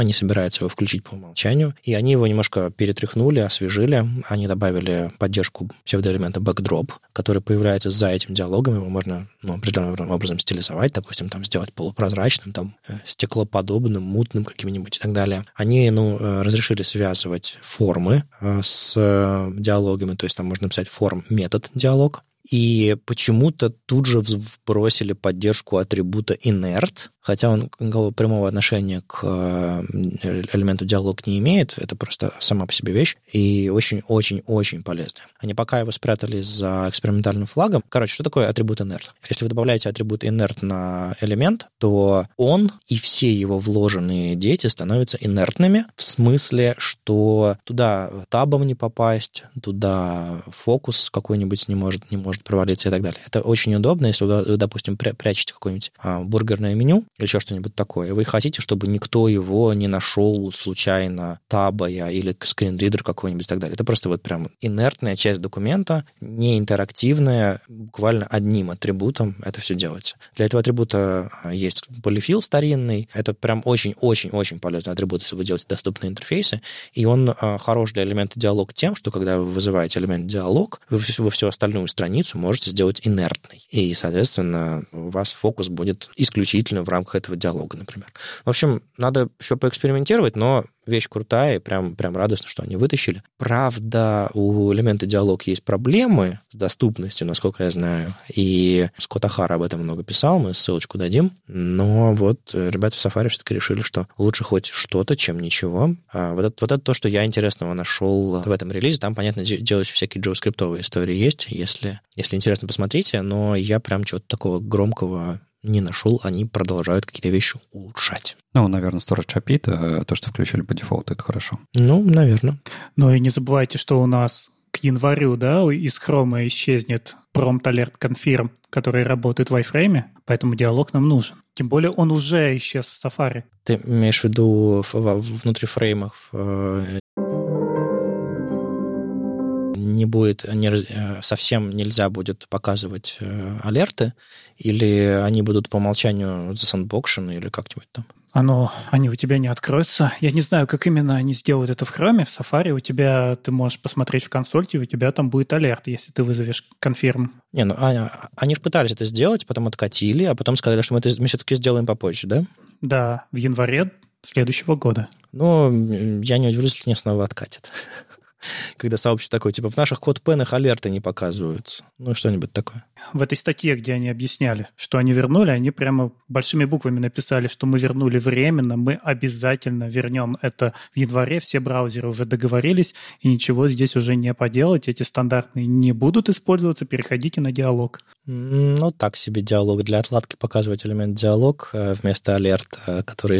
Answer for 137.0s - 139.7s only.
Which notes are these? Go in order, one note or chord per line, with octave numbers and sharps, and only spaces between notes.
G3 C5
D#3
D#3 B4
A4
G3 A#4
B4
D#3 C5
G3
G3
F#1
C4
G3
C4
G3
G3
C4
G3
C4